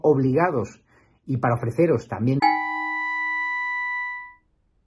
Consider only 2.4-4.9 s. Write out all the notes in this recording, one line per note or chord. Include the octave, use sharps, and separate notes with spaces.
D#4 G5 G#5 B5